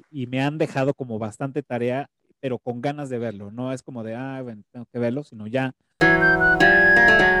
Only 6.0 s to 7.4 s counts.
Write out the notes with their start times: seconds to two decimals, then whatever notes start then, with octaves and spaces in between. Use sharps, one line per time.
6.01 E3 F#3 G#6
6.21 G6
6.40 F#6
6.60 F3 G3 G#6
6.96 A#3
7.08 A3
7.19 F#3 G#3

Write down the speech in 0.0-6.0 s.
y me han dejado como bastante tarea, pero con ganas de verlo. No es como de, ah, bueno, tengo que verlo, sino ya